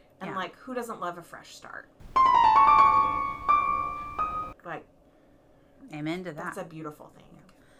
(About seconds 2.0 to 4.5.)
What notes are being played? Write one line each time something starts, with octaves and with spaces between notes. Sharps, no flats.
C6
B5
A#5
A5
C#6
D6
C#6
D6
D#6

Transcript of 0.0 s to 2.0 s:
And Yeah. like, who doesn't love a fresh start?